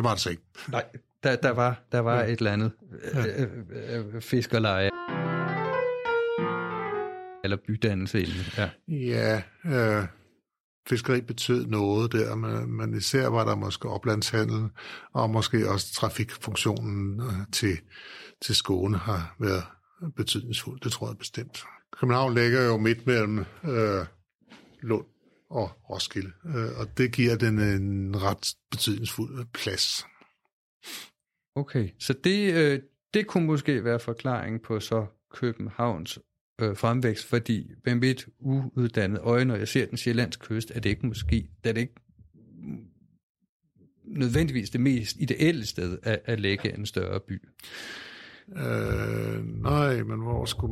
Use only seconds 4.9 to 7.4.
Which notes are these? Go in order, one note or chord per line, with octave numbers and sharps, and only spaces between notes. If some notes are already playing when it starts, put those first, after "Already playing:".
Already playing: F4
C3 E3 G3
E4
F4
F#4
G4
A4
C5
B4
A#4
A2 F3
A4
G4
G#4
F#4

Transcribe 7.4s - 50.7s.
eller bydannelse inden. Ja, ja øh, fiskeri betød noget der, men, men især var der måske oplandshandel, og måske også trafikfunktionen øh, til, til Skåne har været betydningsfuld. Det tror jeg bestemt. København ligger jo midt mellem øh, Lund og Roskilde, øh, og det giver den en ret betydningsfuld plads. Okay, så det, øh, det kunne måske være forklaring på så Københavns øh, fremvækst, fordi med mit uuddannet øje, når jeg ser den sjællandske kyst, er det ikke måske, er det ikke nødvendigvis det mest ideelle sted at, at lægge en større by. Øh, nej, men hvor skulle